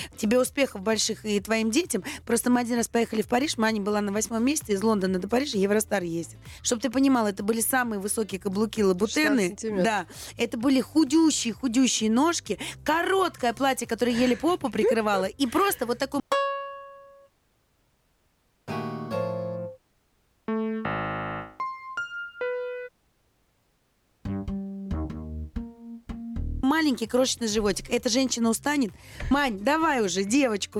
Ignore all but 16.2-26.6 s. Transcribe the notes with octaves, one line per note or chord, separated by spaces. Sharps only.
C#5
A#2 D#3 A3 F#4 G4 G#5
A2 F3 A#4 C#5
A3
G#1
C6
F6
B4
G2
G3
D#2
D#2
A#3
A#3
D#1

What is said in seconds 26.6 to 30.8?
маленький крошечный животик. Эта женщина устанет. Мань, давай уже, девочку.